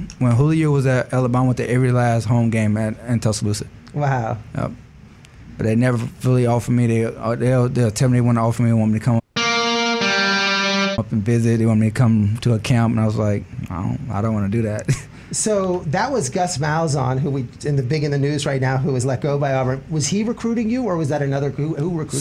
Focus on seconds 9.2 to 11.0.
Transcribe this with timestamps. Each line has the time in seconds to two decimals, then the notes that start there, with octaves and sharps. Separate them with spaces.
9.37 A#3
10.01 G3